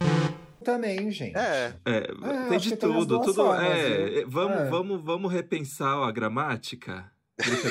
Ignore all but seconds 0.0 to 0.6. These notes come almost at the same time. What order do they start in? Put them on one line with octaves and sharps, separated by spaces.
F3 D3 E3